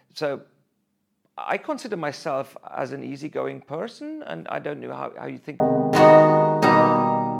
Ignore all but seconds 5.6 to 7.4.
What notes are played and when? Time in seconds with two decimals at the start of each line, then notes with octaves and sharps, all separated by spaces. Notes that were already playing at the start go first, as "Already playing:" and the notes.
Already playing: C3 D#3 G#3 B3
5.93 D#3 G#3 B3 D#4 F#4
6.62 B2 G3 A#3 D#4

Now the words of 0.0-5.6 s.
so I consider myself as an easygoing person, and I don't know how, how you think